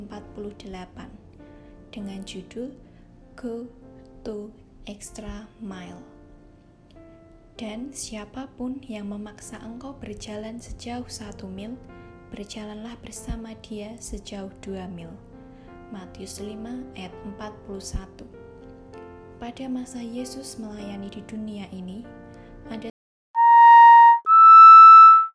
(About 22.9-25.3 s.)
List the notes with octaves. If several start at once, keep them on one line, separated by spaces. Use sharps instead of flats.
A#5
E6